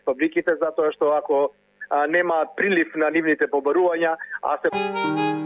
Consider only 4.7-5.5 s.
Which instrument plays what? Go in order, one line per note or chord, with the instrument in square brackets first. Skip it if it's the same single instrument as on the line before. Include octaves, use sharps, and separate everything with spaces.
[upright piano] G3 [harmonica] G#4
[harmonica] A#4
[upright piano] D#3
[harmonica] G#4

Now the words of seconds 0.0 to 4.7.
фабриките затоа што ако а, немаат прилив на нивните побарувања, а се